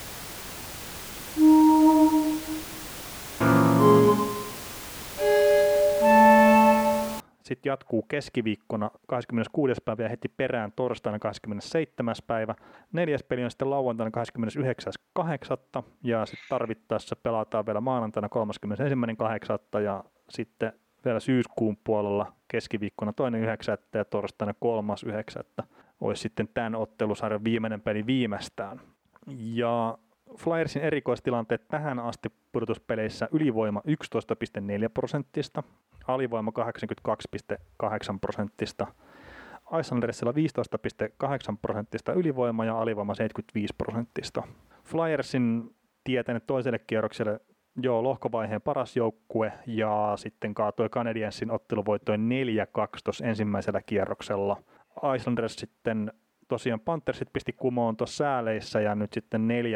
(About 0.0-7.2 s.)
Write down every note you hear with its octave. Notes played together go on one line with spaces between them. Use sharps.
D#4
A#2 E3 F3 A#3 C#4
G#3 C6
G#4 D5
A3 A5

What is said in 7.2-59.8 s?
sitten jatkuu keskiviikkona 26. päivä ja heti perään torstaina 27. päivä. Neljäs peli on sitten lauantaina 29.8. ja sitten tarvittaessa pelataan vielä maanantaina 31.8. ja sitten vielä syyskuun puolella keskiviikkona toinen 9. ja torstaina 3.9. olisi sitten tämän ottelusarjan viimeinen peli viimeistään. Ja Flyersin erikoistilanteet tähän asti pudotuspeleissä ylivoima 11,4 prosenttista, alivoima 82,8 prosenttista, Icelandersilla 15,8 prosenttista ylivoima ja alivoima 75 prosenttista. Flyersin tietänyt toiselle kierrokselle joo, lohkovaiheen paras joukkue ja sitten kaatoi Canadiensin otteluvoittoin 4-2 tuossa ensimmäisellä kierroksella. Islanders sitten tosiaan Panthersit pisti kumoon tuossa sääleissä ja nyt sitten